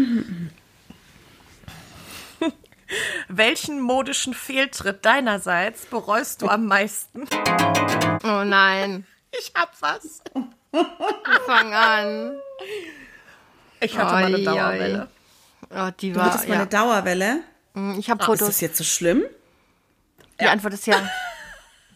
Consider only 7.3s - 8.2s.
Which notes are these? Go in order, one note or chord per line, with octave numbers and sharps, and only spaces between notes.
G#3 B3 D#4 A4 B4 C5
F3 G#3 C4 F#4 G#4
G#2 E3 C#4 E4 F4 G5
G#3 B3 D4 B4 C5 D#5
A#2 E3 G3 E4 F4 G4
G#2 E3 D#4 G#4 D5 F#5